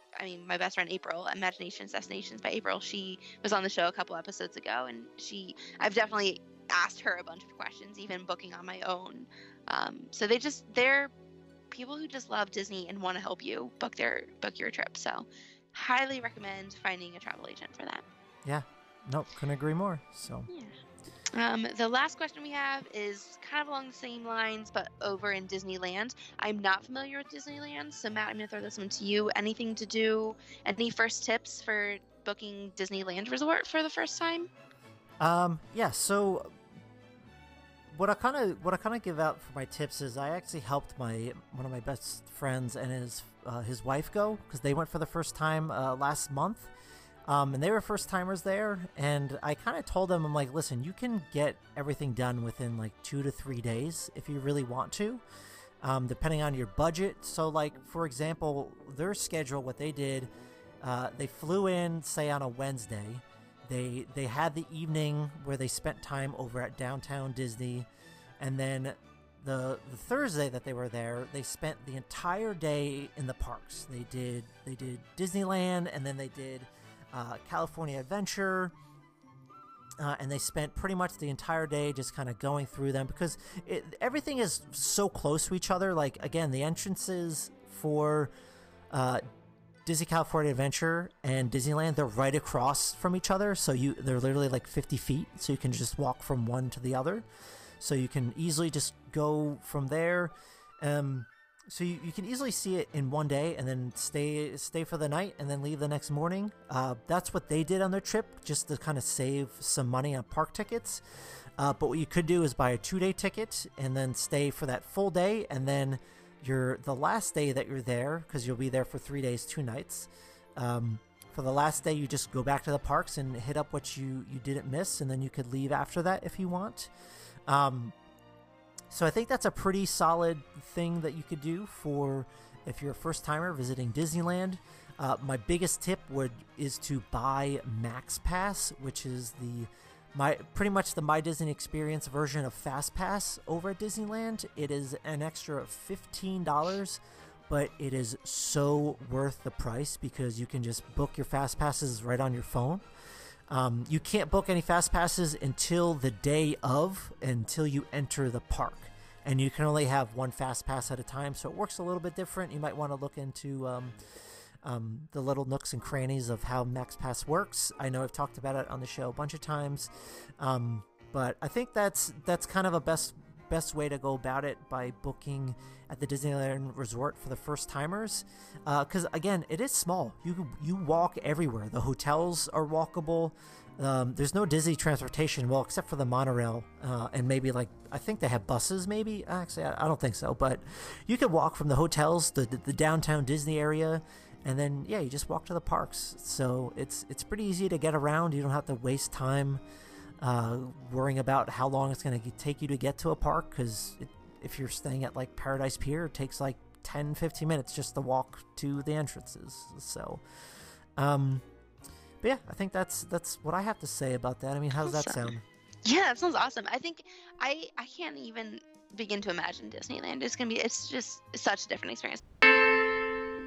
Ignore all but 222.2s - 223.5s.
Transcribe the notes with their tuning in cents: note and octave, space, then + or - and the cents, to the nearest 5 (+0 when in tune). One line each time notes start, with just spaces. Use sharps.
C4 +0 A4 +0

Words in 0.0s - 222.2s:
I mean, my best friend April, Imaginations Destinations by April, she was on the show a couple episodes ago, and she, I've definitely asked her a bunch of questions, even booking on my own. Um, so they just, they're people who just love Disney and want to help you book their book your trip. So, highly recommend finding a travel agent for that. Yeah, nope, couldn't agree more. So, yeah. Um, the last question we have is kind of along the same lines, but over in Disneyland. I'm not familiar with Disneyland, so Matt, I'm going to throw this one to you. Anything to do? Any first tips for booking Disneyland Resort for the first time? Um, yeah. So, what I kind of what I kind of give out for my tips is I actually helped my one of my best friends and his uh, his wife go because they went for the first time uh, last month um, and they were first timers there. And I kind of told them, I'm like, listen, you can get everything done within like two to three days if you really want to, um, depending on your budget. So, like, for example, their schedule, what they did, uh, they flew in, say, on a Wednesday. They, they had the evening where they spent time over at downtown Disney. And then the the Thursday that they were there, they spent the entire day in the parks. They did they did Disneyland and then they did uh, California Adventure. Uh, and they spent pretty much the entire day just kind of going through them because it, everything is so close to each other. Like, again, the entrances for uh, Disney California Adventure and Disneyland, they're right across from each other. So you they're literally like 50 feet. So you can just walk from one to the other. So you can easily just go from there. Um, so you, you can easily see it in one day and then stay stay for the night and then leave the next morning. Uh, that's what they did on their trip, just to kind of save some money on park tickets. Uh, but what you could do is buy a two day ticket and then stay for that full day, and then you're the last day that you're there because you'll be there for three days, two nights. Um, for the last day, you just go back to the parks and hit up what you you didn't miss, and then you could leave after that if you want. Um, so I think that's a pretty solid thing that you could do for if you're a first timer visiting Disneyland. Uh, my biggest tip would is to buy Max Pass, which is the my pretty much the My Disney Experience version of Fast Pass over at Disneyland. It is an extra fifteen dollars, but it is so worth the price because you can just book your Fast Passes right on your phone. Um, you can't book any fast passes until the day of, until you enter the park. And you can only have one fast pass at a time, so it works a little bit different. You might want to look into um, um, the little nooks and crannies of how Max Pass works. I know I've talked about it on the show a bunch of times, um, but I think that's that's kind of a best best way to go about it by booking at the Disneyland Resort for the first timers. Because uh, again, it is small. You you walk everywhere. The hotels are walkable. Um, there's no Disney transportation, well, except for the monorail uh, and maybe like I think they have buses. Maybe actually, I, I don't think so. But you can walk from the hotels, the, the the downtown Disney area, and then yeah, you just walk to the parks. So it's it's pretty easy to get around. You don't have to waste time uh, worrying about how long it's going to take you to get to a park because if you're staying at like Paradise Pier, it takes like 10 15 minutes just to walk to the entrances. So, um, but yeah, I think that's that's what I have to say about that. I mean, how does that sound? Yeah, that sounds awesome. I think I I can't even begin to imagine Disneyland. It's gonna be it's just such a different experience.